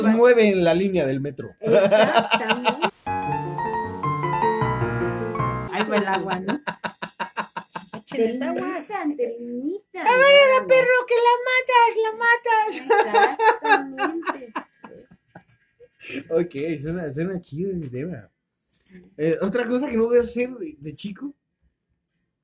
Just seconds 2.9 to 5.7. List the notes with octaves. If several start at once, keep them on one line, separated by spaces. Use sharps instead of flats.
F#2 G#5
D3 G#5
A5
F3
A#5
A3 A5
A#5
F#2
D3 C6
F3 B5
A5
A3 A#5
B1 B5
A#2
F3
A3
C#6
B1 C6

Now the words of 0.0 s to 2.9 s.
vueltas". mueven la línea del metro. Exactamente.